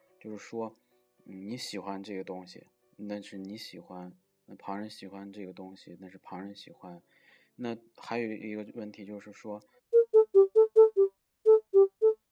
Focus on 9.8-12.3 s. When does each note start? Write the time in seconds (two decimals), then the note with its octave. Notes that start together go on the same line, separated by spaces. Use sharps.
9.93 A#4
10.14 A4
10.35 G4
10.56 A4
10.76 A4
10.97 G4
11.46 A4
11.74 G4
12.02 A4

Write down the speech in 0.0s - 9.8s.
就是说，嗯，你喜欢这个东西，那是你喜欢；那旁人喜欢这个东西，那是旁人喜欢。那还有一个问题就是说，